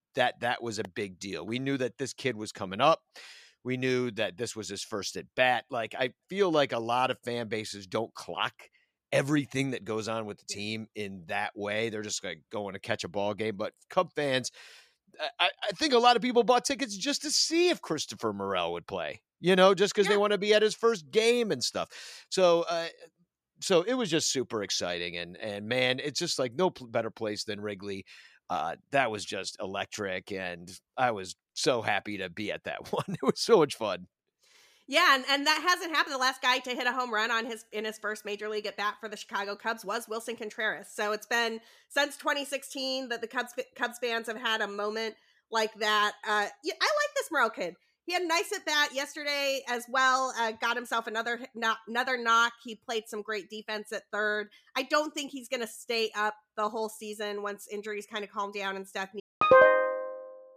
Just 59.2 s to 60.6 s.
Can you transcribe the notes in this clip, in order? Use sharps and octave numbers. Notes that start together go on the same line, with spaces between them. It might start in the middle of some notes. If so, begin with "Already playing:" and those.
D#6
C5
D#5